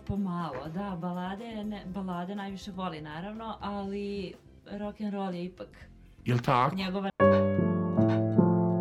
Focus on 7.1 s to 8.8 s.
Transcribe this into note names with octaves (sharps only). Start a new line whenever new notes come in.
G2 C#5
F3 A3
A2
F3 A3